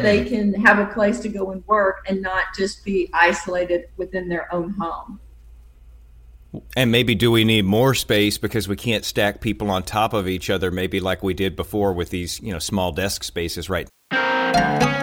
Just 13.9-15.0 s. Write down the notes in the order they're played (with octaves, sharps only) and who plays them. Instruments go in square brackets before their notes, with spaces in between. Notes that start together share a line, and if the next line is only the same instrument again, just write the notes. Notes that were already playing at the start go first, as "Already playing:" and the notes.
[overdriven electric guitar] C4 A#4
[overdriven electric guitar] D2 [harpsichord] F5 A#5
[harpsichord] B3 G#5 D#6 [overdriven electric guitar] C#4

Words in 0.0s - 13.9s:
they hmm. can have a place to go and work and not just be isolated within their own home. And maybe do we need more space because we can't stack people on top of each other, maybe like we did before with these, you know, small desk spaces right